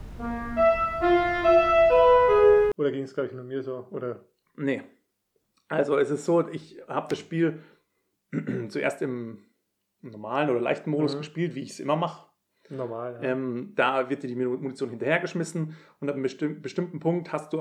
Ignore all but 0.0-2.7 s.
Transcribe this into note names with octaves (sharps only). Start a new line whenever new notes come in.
A#3
E5
F4
E5
B4
G#4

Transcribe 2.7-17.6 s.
Oder ging es, glaube ich, nur mir so? Oder nee. Also es ist so, ich habe das Spiel zuerst im normalen oder leichten Modus Mhm. gespielt, wie ich es immer mache. normal? Ja. Ähm, da wird dir die Munition hinterhergeschmissen und ab einem bestimm bestimmten Punkt hast du